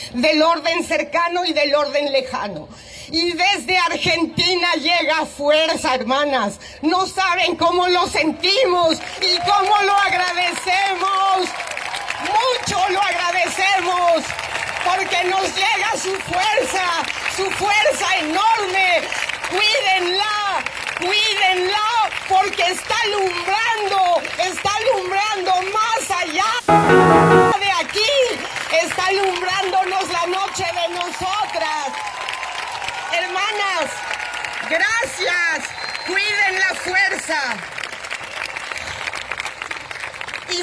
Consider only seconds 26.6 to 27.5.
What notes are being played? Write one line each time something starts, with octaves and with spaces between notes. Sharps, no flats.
E2 E4 G#4
E2
F#4 A#4
E2
E4 G#4
E2
F#4 A#4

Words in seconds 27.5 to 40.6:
de aquí, está alumbrándonos la noche de nosotras. Hermanas, gracias, cuiden la fuerza. Y